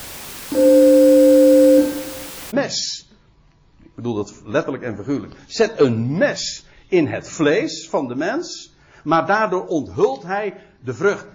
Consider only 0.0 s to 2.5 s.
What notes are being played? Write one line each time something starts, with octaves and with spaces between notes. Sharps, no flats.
D4 C5